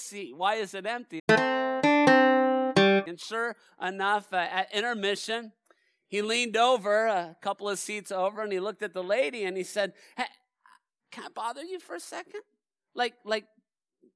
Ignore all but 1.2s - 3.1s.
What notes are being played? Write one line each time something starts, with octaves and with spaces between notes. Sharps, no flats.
A3
C4
D4
C4
G3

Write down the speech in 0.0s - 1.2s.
seat? Why is it empty?